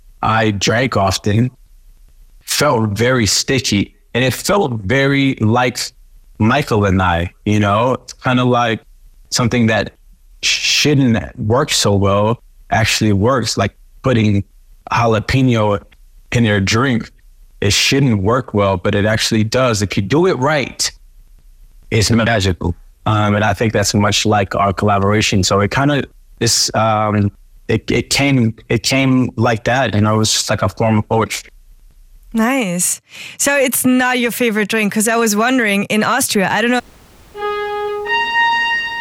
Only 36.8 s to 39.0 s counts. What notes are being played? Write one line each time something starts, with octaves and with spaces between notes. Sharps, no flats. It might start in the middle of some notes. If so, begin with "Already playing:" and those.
G#4
A#5